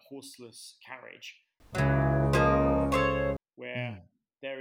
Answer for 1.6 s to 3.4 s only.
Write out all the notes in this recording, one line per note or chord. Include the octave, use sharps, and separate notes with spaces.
C#2 C#3 E3 F#3
F3 A#3 D#4
A4 C5 C#5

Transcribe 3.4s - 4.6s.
where mm. there